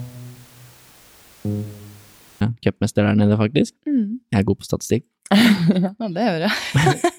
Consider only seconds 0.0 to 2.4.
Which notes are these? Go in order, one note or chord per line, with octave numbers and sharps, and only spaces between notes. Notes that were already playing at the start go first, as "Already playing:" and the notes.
Already playing: B2
G#2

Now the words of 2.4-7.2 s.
cupmester der nede, faktisk. Mm. Jeg er god på statistikk. Ja, det gjør jeg.